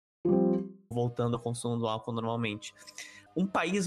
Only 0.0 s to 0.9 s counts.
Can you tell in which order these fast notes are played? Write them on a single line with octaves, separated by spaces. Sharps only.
F3 G3 C4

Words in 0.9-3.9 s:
voltando ao consumo do álcool normalmente um país